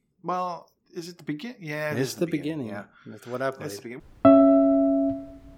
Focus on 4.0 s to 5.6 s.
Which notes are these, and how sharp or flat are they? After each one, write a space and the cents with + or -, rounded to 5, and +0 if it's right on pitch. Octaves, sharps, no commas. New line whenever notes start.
C#4 +0 E5 +10